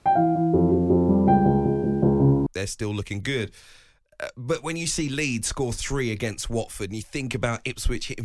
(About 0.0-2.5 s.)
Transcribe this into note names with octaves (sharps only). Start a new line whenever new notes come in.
G5
E3 F5
E3
F2
F2
F2
G3
C#2 G5
C#2
C#2
C#2
C#2
C#3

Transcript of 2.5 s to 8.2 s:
They're still looking good but when you see Leeds score three against Watford and you think about Ipswich hitting